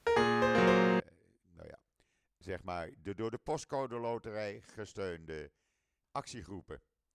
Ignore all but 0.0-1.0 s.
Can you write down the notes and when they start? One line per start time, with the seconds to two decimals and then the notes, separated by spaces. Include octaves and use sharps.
0.07 A#4
0.16 A#2 G#4
0.42 C5
0.55 F#3 A#3
0.67 C5